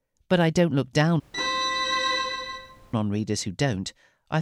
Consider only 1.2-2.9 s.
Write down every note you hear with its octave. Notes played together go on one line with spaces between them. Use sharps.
C5 B6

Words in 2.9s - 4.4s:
on readers who don't. I